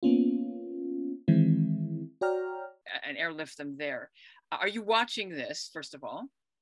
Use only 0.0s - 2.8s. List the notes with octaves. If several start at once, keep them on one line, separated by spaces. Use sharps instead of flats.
A#3 B3 C#4 F4
D#3 E3 G#3 C4 E4
F#4 C#5 D5 G5 A#5 F6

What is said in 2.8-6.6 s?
and airlift them there. Uh, are you watching this, first of all?